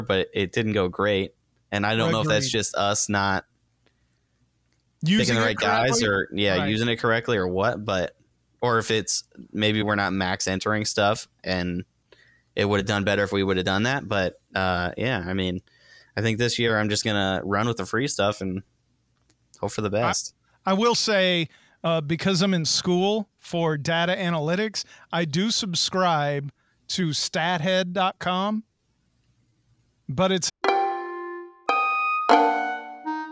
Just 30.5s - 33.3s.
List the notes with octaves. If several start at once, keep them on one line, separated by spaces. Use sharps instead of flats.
F4 G4 G5
G5 D#6
A#3 D4 F#5 G5
D#4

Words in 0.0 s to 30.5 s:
but it didn't go great. And I don't know if that's just us not Using picking the right guys or yeah Right. using it correctly or what but or if it's maybe we're not max entering stuff and it would have done better if we would have done that but uh, yeah i mean i think this year i'm just gonna run with the free stuff and hope for the best I will say, uh, because I'm in school for data analytics, I do subscribe to stathead.com, but it's